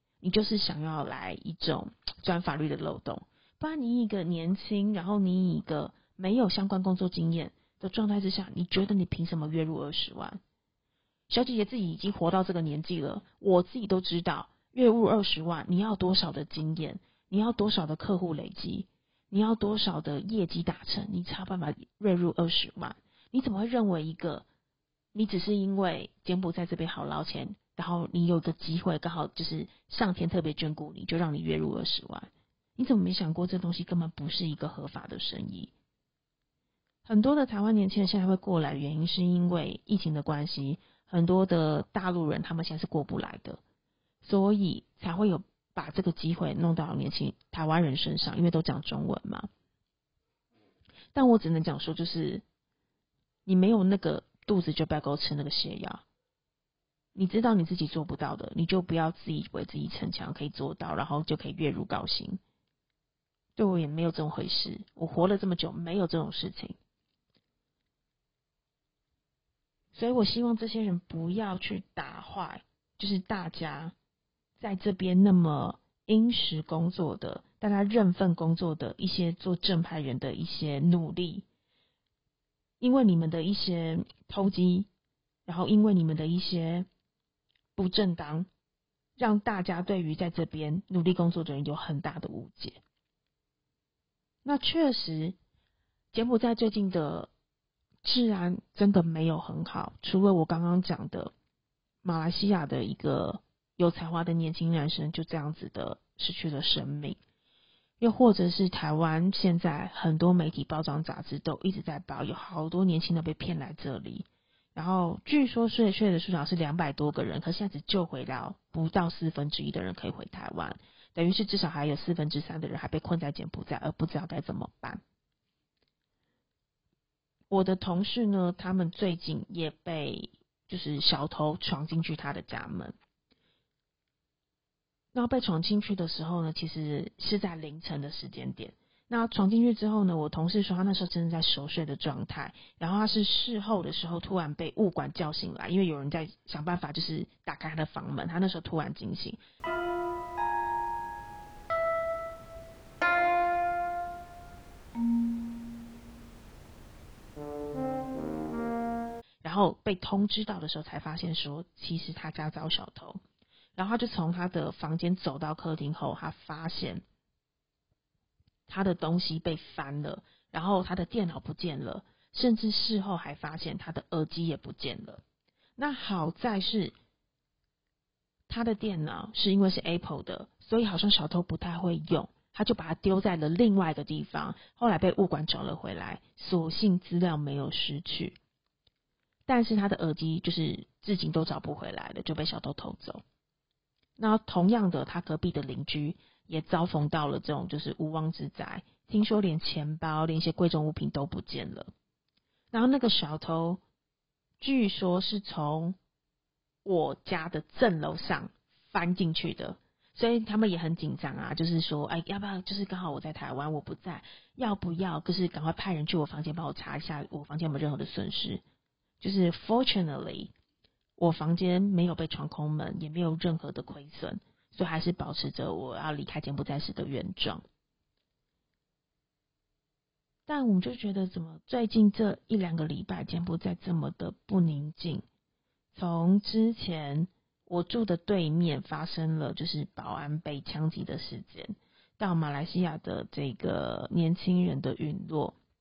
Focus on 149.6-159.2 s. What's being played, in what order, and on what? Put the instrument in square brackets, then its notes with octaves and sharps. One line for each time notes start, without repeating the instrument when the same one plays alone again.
[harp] F4 D#5 E5 [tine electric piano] B5
[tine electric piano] G#5 [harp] A#5
[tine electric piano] E5
[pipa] F4
[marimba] A#3
[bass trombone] D3
C4
D#2
A#3